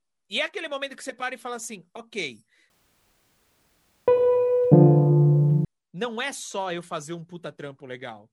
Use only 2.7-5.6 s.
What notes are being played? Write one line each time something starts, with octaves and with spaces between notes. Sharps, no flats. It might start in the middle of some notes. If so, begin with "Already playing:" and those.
B4
D3 F3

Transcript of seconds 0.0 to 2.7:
E é aquele momento que você para e fala assim, OK,